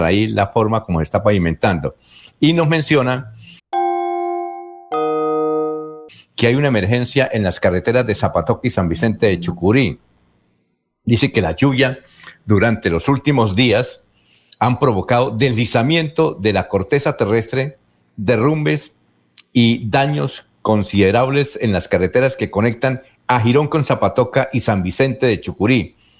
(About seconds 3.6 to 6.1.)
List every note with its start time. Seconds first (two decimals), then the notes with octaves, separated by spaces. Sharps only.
3.73 F4 G5
4.92 D#3 F#5 D#6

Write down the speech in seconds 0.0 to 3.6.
ahí la forma como está pavimentando. Y nos menciona